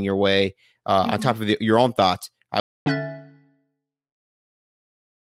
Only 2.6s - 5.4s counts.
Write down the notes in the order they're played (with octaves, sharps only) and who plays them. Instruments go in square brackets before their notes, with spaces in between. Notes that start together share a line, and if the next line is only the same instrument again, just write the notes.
[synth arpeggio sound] D3 C#4 E5 F#6 A6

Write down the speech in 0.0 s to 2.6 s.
your way uh, mm-hmm. on top of the, your own thoughts. I